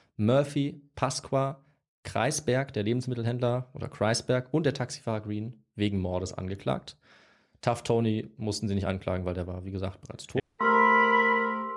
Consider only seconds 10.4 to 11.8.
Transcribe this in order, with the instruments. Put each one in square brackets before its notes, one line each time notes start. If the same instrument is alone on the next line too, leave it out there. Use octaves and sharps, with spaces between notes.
[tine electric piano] A3 G4 C5 [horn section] A#4 [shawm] B5 [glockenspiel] C6 E6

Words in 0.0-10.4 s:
Murphy, Pasqua, Kreisberg, der Lebensmittelhändler oder Kreisberg und der Taxifahrer Green wegen Mordes angeklagt. Tough Tony mussten sie nicht anklagen, weil der war, wie gesagt, bereits tot.